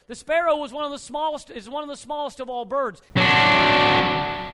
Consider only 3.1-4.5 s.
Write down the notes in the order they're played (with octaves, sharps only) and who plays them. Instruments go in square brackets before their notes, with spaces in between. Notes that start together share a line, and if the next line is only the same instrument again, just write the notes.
[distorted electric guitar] F#3 D4